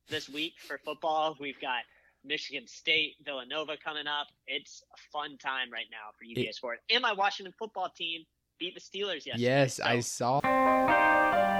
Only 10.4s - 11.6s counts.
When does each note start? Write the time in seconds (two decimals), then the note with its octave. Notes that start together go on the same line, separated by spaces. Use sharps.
10.44 C4 D5
10.66 C5 D#5
10.88 D#4 G4 C5 D5 F5
11.10 D5
11.32 G3 D5 F5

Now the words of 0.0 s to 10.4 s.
this week for football. We've got Michigan State, Villanova coming up. It's a fun time right now for UVA Sports. And my Washington football team beat the Steelers yesterday. Yes, so I saw